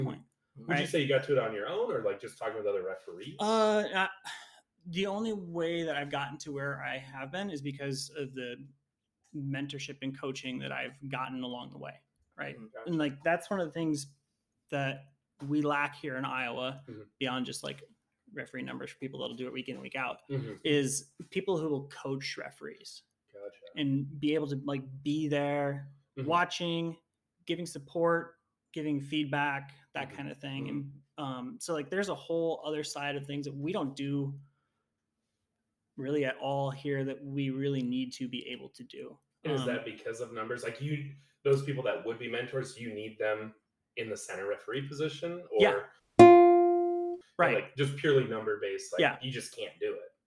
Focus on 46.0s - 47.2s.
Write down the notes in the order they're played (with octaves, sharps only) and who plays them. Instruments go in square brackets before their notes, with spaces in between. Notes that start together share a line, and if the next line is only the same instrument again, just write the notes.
[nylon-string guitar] F4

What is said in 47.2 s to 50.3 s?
right? like just purely number based? Like Yeah. you just can't do it.